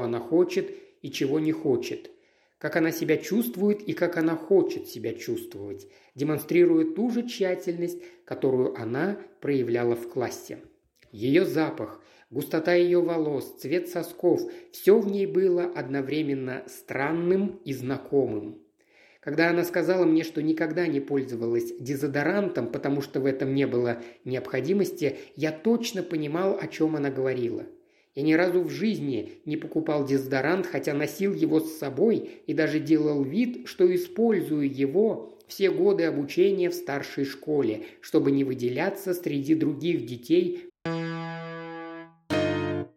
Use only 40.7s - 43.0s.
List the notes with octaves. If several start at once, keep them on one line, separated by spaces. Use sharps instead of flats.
E3
G2 D3 D#4 F4 D#5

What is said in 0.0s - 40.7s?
она хочет– и чего не хочет, как она себя чувствует и как она хочет себя чувствовать, демонстрируя ту же тщательность, которую она проявляла в классе. Ее запах, густота ее волос, цвет сосков– все в ней было одновременно странным и знакомым. Когда она сказала мне, что никогда не пользовалась дезодорантом, потому что в этом не было необходимости, я точно понимал, о чем она говорила– Я ни разу в жизни не покупал дезодорант, хотя носил его с собой и даже делал вид, что использую его все годы обучения в старшей школе, чтобы не выделяться среди других детей